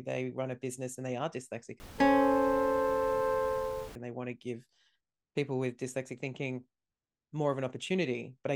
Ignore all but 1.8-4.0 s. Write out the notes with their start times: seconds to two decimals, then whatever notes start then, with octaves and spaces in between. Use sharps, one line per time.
2.00 C#4 A4 C5